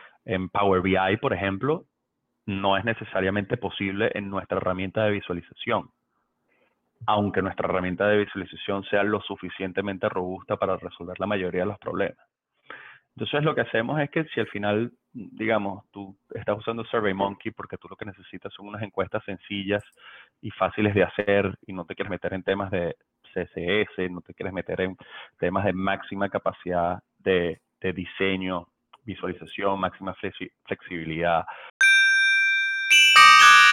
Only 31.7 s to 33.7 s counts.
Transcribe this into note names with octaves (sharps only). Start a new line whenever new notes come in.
G6 D7
D7 E7 F#7
D6 D#6 G6 A#6 C#7 D7
D6 F#6 G#6 E7 G7